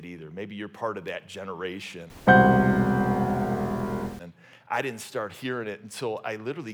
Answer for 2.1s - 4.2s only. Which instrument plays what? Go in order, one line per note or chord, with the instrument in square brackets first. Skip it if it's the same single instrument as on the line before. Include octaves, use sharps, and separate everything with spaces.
[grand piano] E1 C2 C5 F#5 G6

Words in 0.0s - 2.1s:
either. Maybe you're part of that generation.